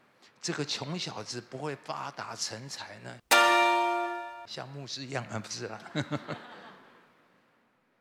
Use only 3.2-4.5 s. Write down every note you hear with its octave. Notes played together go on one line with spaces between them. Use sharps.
F4 D5 A#5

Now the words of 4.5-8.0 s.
像牧师一样啊，不是啊。